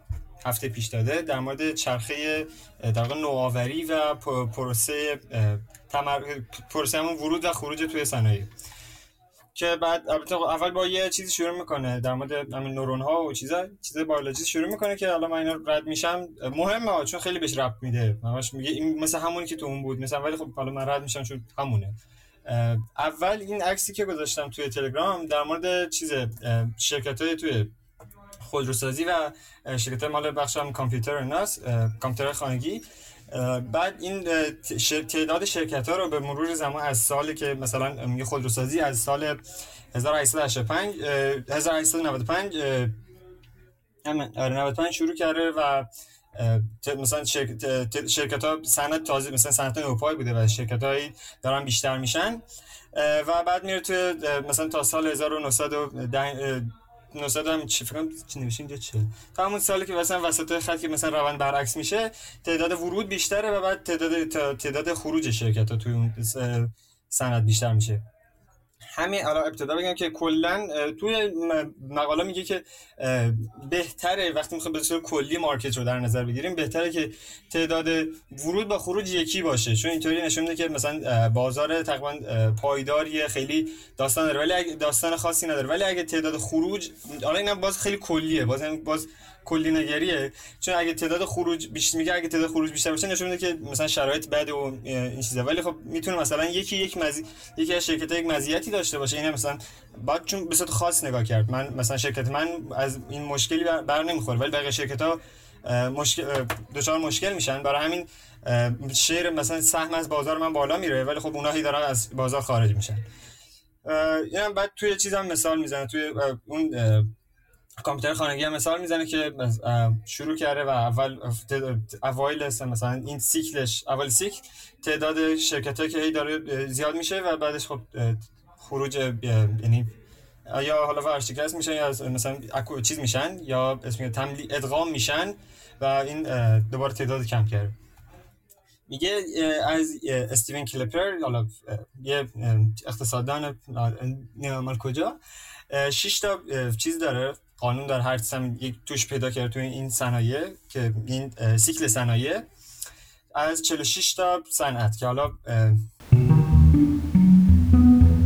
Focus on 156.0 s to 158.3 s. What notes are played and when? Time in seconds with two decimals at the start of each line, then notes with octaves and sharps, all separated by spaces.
156.12 B2
156.29 D#3
156.52 D#2
156.74 D4
157.15 F#3
157.48 E2
157.73 B3
158.01 E2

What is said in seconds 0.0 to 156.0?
هفته پیش داده در مورد چرخه در نوآوری و پروسه تمر... پروسه همون ورود و خروج توی صنایع. که بعد البته اول با یه چیزی شروع می‌کنه در مورد همین نورون ها و چیزا چیز بیولوژی شروع می‌کنه که حالا من اینا رد میشم. مهمه چون خیلی بهش ربط میده. همش میگه این مثل همونی که تو اون بود. مثلا ولی خب حالا من رد میشم چون همونه. اول این عکسی که گذاشتم توی تلگرام در مورد چیز شرکت های توی خودروسازی و شرکت مال بخش هم کامپیوتر ناس کامپیوتر خانگی. بعد این تعداد شرکت ها رو به مرور زمان از سالی که مثلا میگه خودروسازی از سال 1885 1895 95 شروع کرده و مثلا شرکت ها سنت تازه مثلا سنت نوپای بوده و شرکت هایی دارن بیشتر میشن. و بعد میره تو مثلا تا سال 1910 900 هم چی فکر چی نوشته اینجا چه؟ تا همون سالی که مثلا وسط خط که مثلا روند برعکس میشه تعداد ورود بیشتره و بعد تعداد تعداد خروج شرکت ها توی اون سند بیشتر میشه. همین الان ابتدا بگم که کلا توی مقاله میگه که بهتره وقتی می‌خوایم به صورت کلی مارکت رو در نظر بگیریم بهتره که تعداد ورود با خروج یکی باشه. چون اینطوری نشون میده که مثلا بازار تقریبا پایداری خیلی داستان داره ولی داستان خاصی نداره. ولی اگه تعداد خروج حالا اینم باز خیلی کلیه. باز باز کلی نگریه. چون اگه تعداد خروج بیشتر میگه اگه تعداد خروج بیشتر باشه نشون میده که مثلا شرایط بد و این چیزا. ولی خب می‌تونه مثلا یکی یک مزی... یکی از شرکت‌ها یک مزیتی داشته باشه. این مثلا بعد چون به خاص نگاه کرد. من مثلا شرکت من از این مشکلی بر, نمی‌خوره. ولی بقیه شرکت‌ها مشکل دچار مشکل میشن. برای همین شیر مثلا سهم از بازار من بالا میره. ولی خب اونایی دارن از بازار خارج میشن. اینم بعد توی چیزام مثال می‌زنه توی اون کامپیوتر خانگی هم مثال می‌زنه که شروع کرده و اول اوایل مثلا این سیکلش اول سیکل تعداد شرکت هایی که هی داره زیاد میشه و بعدش خب خروج یعنی یا حالا ورشکست میشن یا مثلا اکو چیز میشن یا اسم تملی ادغام میشن و این دوباره تعداد کم کرده. میگه از استیون کلپر حالا یه اقتصاددان مال کجا شش تا چیز داره. قانون در هر سم یک توش پیدا کرد توی این صنایع که این سیکل صنایع از 46 تا صنعت که حالا